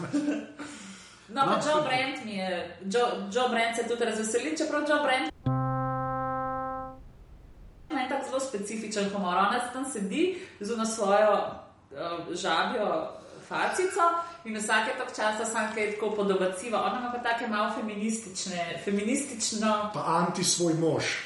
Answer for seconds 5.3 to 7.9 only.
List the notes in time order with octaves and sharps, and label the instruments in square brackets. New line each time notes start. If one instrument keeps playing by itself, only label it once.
[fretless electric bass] C3 [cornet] C4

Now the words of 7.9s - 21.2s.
ima en tak zelo specifičen humor. Ona se tam sedi z ono svojo uh, žabjo facico in vsake tok časa sam kaj tako podobaciva. Ona ima pa take malo feministične, feministično, Pa anti svoj mož.